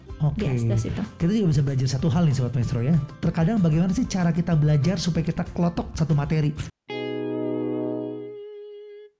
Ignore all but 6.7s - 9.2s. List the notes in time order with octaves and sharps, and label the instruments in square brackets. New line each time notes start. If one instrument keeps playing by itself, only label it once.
[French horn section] B2 D#4 [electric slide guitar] G#4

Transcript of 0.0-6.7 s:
Oke. di itu Kita juga bisa belajar satu hal nih Sobat Maestro ya. Terkadang bagaimana sih cara kita belajar supaya kita kelotok satu materi.